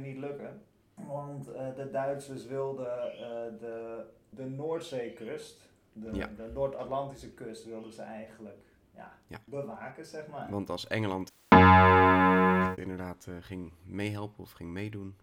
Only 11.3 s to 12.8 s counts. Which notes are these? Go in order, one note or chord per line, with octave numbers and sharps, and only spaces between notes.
F#2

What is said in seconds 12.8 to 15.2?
inderdaad ging meehelpen of ging meedoen,